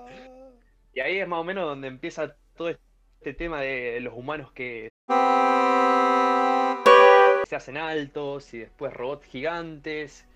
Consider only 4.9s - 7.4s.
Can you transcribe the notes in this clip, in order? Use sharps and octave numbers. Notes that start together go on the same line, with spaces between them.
B3 C4 G4
G4 B4 C#5 D#5